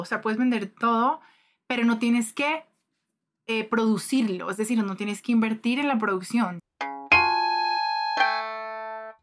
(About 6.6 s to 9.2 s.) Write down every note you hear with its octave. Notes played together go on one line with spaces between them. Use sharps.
C#3
F4 F#4 G#5 A5 D#7
A3 G5